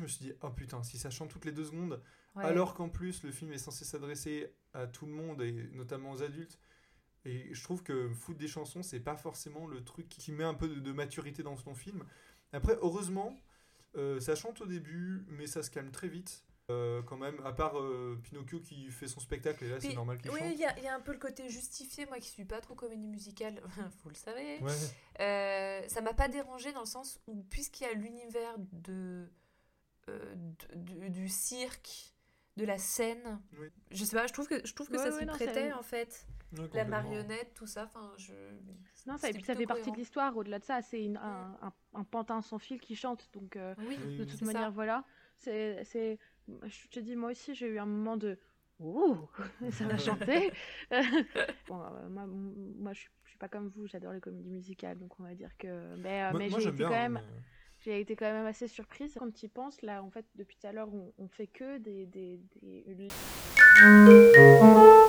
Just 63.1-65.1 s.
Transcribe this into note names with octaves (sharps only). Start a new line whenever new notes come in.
F#6 A6 C#7
G#3 G6 A#6 C#7
A#4 D7
C#3 A#6
A3
A4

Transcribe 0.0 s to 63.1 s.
Je me suis dit, oh putain, si ça chante toutes les deux secondes, Ouais. alors qu'en plus le film est censé s'adresser à tout le monde et notamment aux adultes. Et je trouve que foutre des chansons, c'est pas forcément le truc qui met un peu de, de maturité dans son film. Après, heureusement, euh, ça chante au début, mais ça se calme très vite. Euh, quand même, à part euh, Pinocchio qui fait son spectacle, et là c'est normal qu'il Oui, chante. il y, a- il y a un peu le côté justifié, moi qui suis pas trop comédie musicale, vous le savez. Ouais. Euh, ça m'a pas dérangé dans le sens où, puisqu'il y a l'univers de, euh, de- du- du cirque, de la scène, Oui. je sais pas, je trouve que, je trouve que Ouais, ça ouais, s'y non, prêtait en fait. Ouais, La marionnette, tout ça, enfin, je. non ça, et puis ça fait partie de l'histoire au-delà de ça c'est un, un, un pantin sans fil qui chante donc euh, Oui, de toute ça. manière voilà c'est c'est je te dis moi aussi j'ai eu un moment de Ouh, ça va chanter. bon, euh, moi, moi je, suis, je suis pas comme vous, j'adore les comédies musicales, donc on va dire que. Mais, euh, Moi, mais moi, j'ai été bien. quand même, mais- j'ai été quand même assez surprise quand tu y penses. Là, en fait, depuis tout à l'heure, on, on fait que des, des, des- une